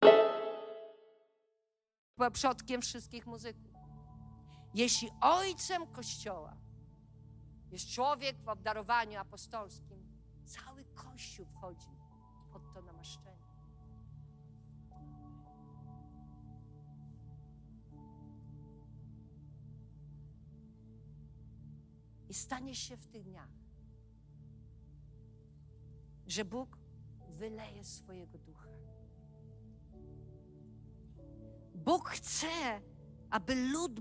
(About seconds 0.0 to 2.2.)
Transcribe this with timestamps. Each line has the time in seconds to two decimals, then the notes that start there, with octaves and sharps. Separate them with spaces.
0.02 G#4 A4 E5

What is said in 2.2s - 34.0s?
przodkiem wszystkich muzyków. Jeśli ojcem Kościoła jest człowiek w obdarowaniu apostolskim, cały Kościół wchodzi pod to namaszczenie. I stanie się w tych dniach, że Bóg wyleje swojego ducha. Bóg chce, aby lud